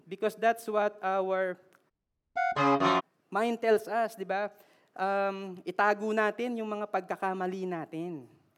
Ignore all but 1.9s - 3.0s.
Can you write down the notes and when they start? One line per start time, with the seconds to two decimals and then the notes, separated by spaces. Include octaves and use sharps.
2.36 F5 F#5
2.56 C#3 C#4 G#4 C6
2.80 F#2 F3 F#4 D#6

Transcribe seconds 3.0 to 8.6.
mind tells us, di ba? Um, itago natin yung mga pagkakamali natin